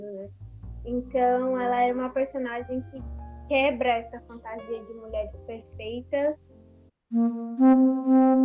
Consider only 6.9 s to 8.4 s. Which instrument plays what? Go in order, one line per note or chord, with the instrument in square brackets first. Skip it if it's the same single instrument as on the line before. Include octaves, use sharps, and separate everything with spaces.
[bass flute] A#3
C4
C4